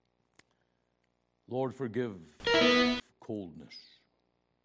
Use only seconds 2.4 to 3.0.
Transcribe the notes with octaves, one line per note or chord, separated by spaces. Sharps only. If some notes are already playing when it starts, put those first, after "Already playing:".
A#4
E4
B3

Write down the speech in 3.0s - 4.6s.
coldness,